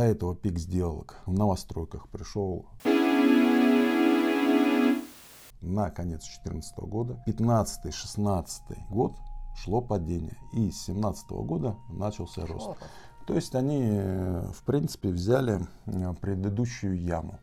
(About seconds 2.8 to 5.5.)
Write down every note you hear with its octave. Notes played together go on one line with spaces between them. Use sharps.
B3 C#4 D4 E4 G#4